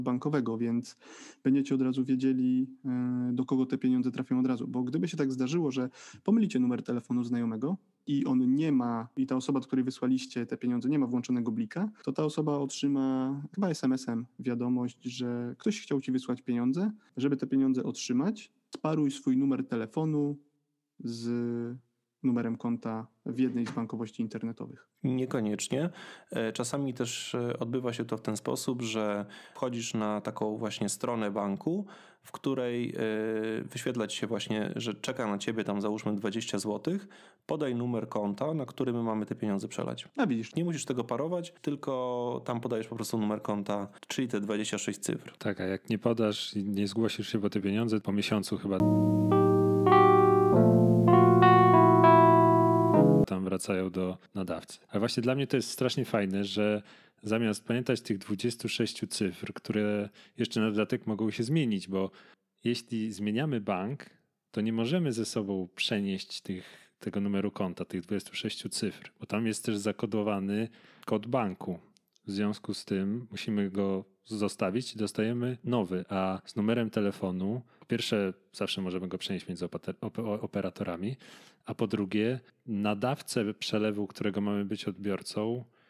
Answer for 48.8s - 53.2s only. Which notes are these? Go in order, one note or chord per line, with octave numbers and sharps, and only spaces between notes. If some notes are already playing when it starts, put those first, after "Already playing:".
Already playing: A2 F#3 A#3 D#4
G4
F#4
G4
A#2 F3 A3
F4
F#4
F#4
E4
E4
C#3 E3 G#3 D#4